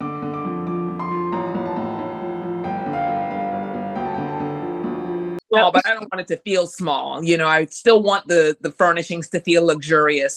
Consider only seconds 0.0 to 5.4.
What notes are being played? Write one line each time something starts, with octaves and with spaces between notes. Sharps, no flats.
D3 D6
D3
D6
F2
F3 D6
F2
C6
F3
A1 A#5
A1
A5
A2
A2
F3
F3
G1 G5
D3
F5
G5
G1
G2 F5
G1
F5
G1
D2 G5
A5
D3 G5
A5
D3
F3
D2
F3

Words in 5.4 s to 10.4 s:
Small, but I don't want it to feel small. You know, I still want the the furnishings to feel luxurious.